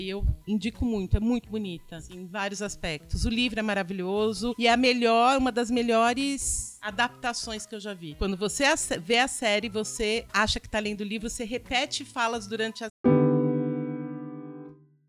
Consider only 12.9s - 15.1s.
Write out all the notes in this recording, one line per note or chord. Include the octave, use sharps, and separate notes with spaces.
D3 D#3 B3 G4